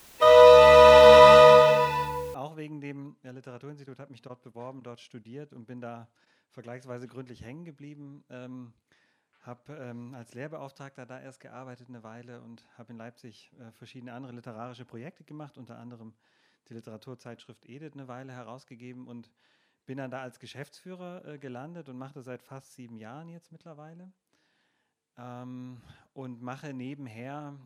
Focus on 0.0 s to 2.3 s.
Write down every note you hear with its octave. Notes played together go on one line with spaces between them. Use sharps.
D2 B4 D#5 A5